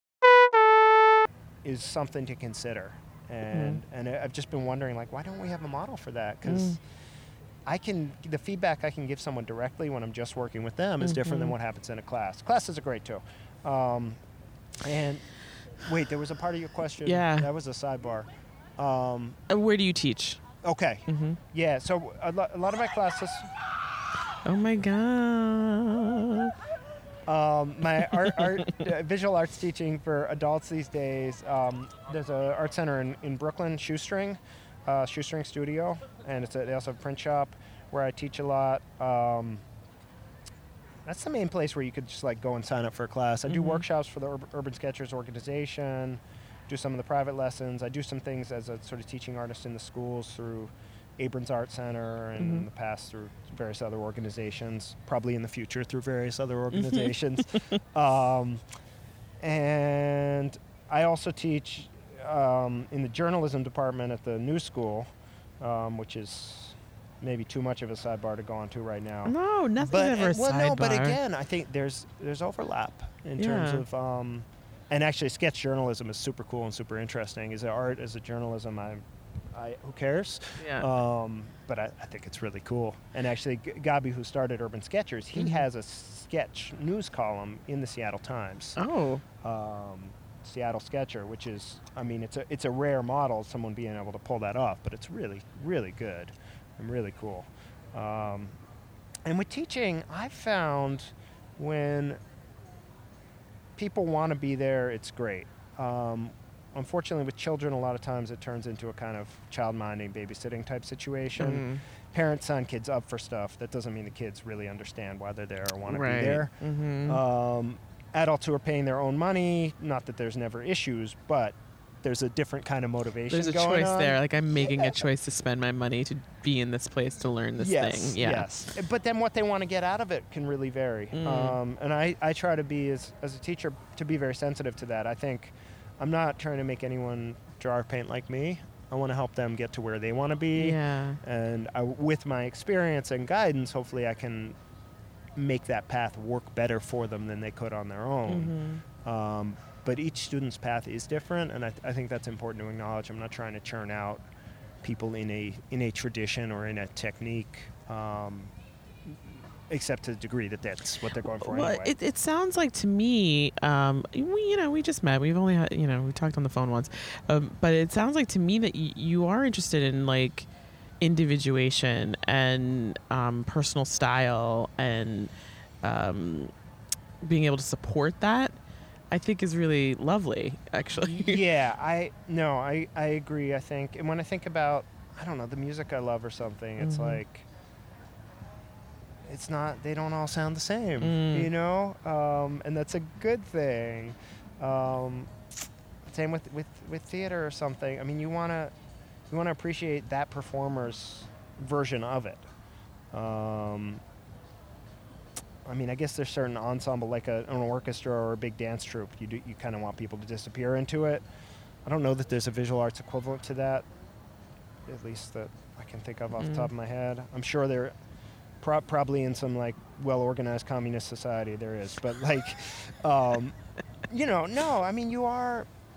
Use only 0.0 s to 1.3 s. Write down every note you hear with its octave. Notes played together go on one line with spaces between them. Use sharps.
B4
A4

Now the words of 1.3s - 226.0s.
is something to consider. And and I- I've just been wondering like why don't we have a model for that? Because Mm. I can the feedback I can give someone directly when I'm just working with them is different than Mhm. what happens in a class. Classes are great too. Um, and wait, there was a part of your question. Yeah. that was a sidebar. Um, Uh, where do you teach? okay, hmm yeah. So a, lo- a lot of my classes, Oh my god! um, my art, art uh, visual arts teaching for adults these days. Um, there's an art center in, in Brooklyn, Shoestring, uh, Shoestring Studio, and it's a, they also have a print shop where I teach a lot. Um, that's the main place where you could just like go and sign up for a class. I do Mhm. workshops for the Ur- Urban Sketchers organization, do some of the private lessons. I do some things as a sort of teaching artist in the schools through Abrons Art Center and in Mhm. the past through various other organizations, probably in the future through various other organizations. um, and I also teach um, in the journalism department at the New School, um, which is maybe too much of a sidebar to go on to right now. No, nothing's But ever a well, no, but again, I think there's there's overlap in terms of um, and actually sketch journalism is super cool and super interesting. Is it art, Is it journalism, I'm I, who cares? Yeah. Um, but I, I think it's really cool. And actually, G- Gabi, who started Urban Sketchers, he Mhm. has a sketch news column in the Seattle Times, oh. um, Seattle Sketcher, which is, I mean, it's a it's a rare model, someone being able to pull that off, but it's really really good and really cool. Um, and with teaching, I found when people want to be there, it's great. Um, unfortunately, with children, a lot of times it turns into a kind of child minding, babysitting type situation. Mhm. Parents sign kids up for stuff. That doesn't mean the kids really understand why they're there or want to be there. Mhm. Um, adults who are paying their own money, not that there's never issues, but there's a different kind of motivation. There's a choice on. there. Like I'm making a choice to spend my money to be in this place to learn this yes, thing. Yeah. Yes. But then what they want to get out of it can really vary. Mm. Um, and I, I try to be, as, as a teacher, to be very sensitive to that. I think I'm not trying to make anyone draw or paint like me. I want to help them get to where they want to be. Yeah. And I, with my experience and guidance, hopefully I can make that path work better for them than they could on their own. Mhm. Um, but each student's path is different, and I, th- I think that's important to acknowledge. I'm not trying to churn out people in a in a tradition or in a technique, um, except to the degree that that's what they're going for Well, anyway. it, it sounds like to me, um, we, you know, we just met. We've only had, you know, we talked on the phone once, um, but it sounds like to me that y- you are interested in like individuation and um, personal style and um, being able to support that. I think is really lovely, actually. yeah, I no, I I agree. I think, and when I think about, I don't know, the music I love or something, it's Mhm. like. It's not. They don't all sound the same, Mm. you know, um, and that's a good thing. Um, same with, with, with theater or something. I mean, you wanna you wanna appreciate that performer's version of it. Um, I mean, I guess there's certain ensemble like a, an orchestra or a big dance troupe. You do, you kind of want people to disappear into it. I don't know that there's a visual arts equivalent to that, at least that I can think of off the Mm. top of my head. I'm sure there Pro- probably in some like well-organized communist society there is, but like, um, you know, no. I mean, you are,